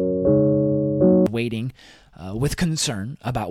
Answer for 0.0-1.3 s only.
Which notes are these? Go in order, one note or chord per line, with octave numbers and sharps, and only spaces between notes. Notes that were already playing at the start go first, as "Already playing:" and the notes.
Already playing: F#3 C#4 F#4 A#4 C#5
C#3 G#3 D#4 G#4 C#5
F#3 A#3 D#4 F#4 C#5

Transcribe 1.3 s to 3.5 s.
waiting uh, with concern about